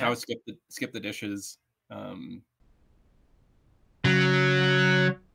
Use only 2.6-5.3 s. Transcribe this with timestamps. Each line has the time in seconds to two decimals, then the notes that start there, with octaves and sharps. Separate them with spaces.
4.05 C#3 F#3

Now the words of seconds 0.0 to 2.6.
Yeah. how skip the skip the dishes um